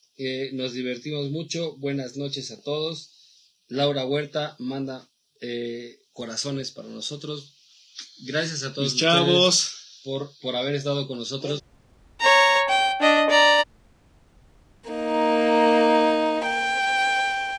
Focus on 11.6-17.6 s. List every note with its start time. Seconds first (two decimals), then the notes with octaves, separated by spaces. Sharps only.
12.20 C#5 A#5
12.69 G5
13.00 D4 D#5
13.30 D5 A#5
14.90 A#3 D#4
16.47 G5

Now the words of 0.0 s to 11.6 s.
eh, nos divertimos mucho. Buenas noches a todos. Laura Huerta manda eh, corazones para nosotros. Gracias a todos Mis chavos, por, por haber estado con nosotros.